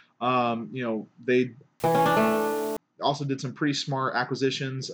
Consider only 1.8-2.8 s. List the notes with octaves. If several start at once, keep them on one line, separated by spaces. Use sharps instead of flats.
E3
C#4
D4
A3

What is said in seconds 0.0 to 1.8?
Um, you know, they